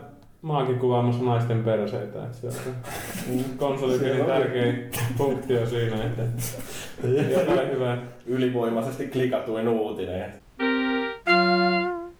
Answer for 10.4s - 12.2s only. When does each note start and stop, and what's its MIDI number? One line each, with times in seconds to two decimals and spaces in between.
10.60 11.05 60
10.60 11.13 67
10.60 11.13 70
11.26 11.83 54
11.26 12.00 65
11.26 11.82 77